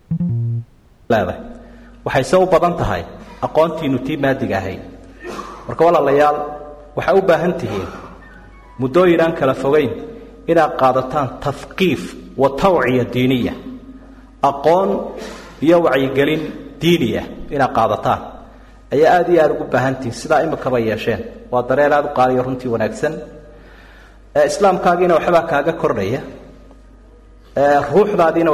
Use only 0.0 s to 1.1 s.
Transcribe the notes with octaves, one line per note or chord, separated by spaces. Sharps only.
E3
F3
A#2